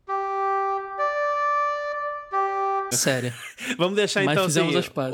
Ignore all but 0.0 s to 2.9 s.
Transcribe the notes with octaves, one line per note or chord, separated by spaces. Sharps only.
G4
D5
G4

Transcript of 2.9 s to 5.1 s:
séria. Vamos deixar Mas então fizemos assim, as pazes.